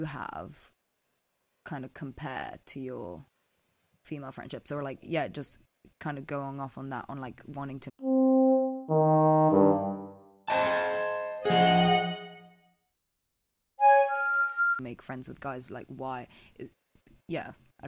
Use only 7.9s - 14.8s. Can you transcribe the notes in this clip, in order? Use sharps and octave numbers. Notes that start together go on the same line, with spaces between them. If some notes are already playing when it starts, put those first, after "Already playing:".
C4
D#3
G2
C5 D#5 A5
F3 G#4 D#5 F#5
C#5 G#5
F6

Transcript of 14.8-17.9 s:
make friends with guys like why yeah, I